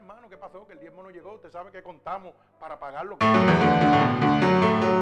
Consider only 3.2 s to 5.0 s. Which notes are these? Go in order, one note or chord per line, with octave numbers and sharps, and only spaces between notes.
A2 A3
F#2 F#3
E2 E3
D2 D3
D2 D3
A2
B2
D2 D3
F#2 F#3
A2 A3
F#3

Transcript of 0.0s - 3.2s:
hermano, ¿qué pasó? Que el diezmo no llegó. Usted sabe que contamos para pagar los